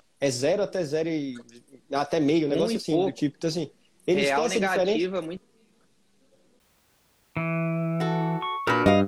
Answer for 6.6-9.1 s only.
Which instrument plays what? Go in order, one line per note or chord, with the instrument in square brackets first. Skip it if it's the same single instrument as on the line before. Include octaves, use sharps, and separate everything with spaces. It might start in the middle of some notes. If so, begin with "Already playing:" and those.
[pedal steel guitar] E3
[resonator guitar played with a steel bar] F#4 A4
[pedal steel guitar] C#6
[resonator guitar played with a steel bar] A#2 B4 [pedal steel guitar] D4 F#4 A#4
[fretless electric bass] G2 [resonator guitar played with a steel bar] D#5 F5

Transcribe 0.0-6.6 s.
É zero até zero e até meio, um negócio assim, do tipo. Então, assim, eles Real negativa, muito.